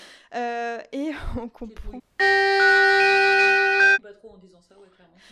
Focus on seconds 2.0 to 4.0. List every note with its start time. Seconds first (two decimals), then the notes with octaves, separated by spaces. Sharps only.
2.20 G4 A#6
2.60 F#6
3.00 D#7
3.39 D#7
3.80 G6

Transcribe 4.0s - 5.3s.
pas trop en disant ça, ouais, clairement.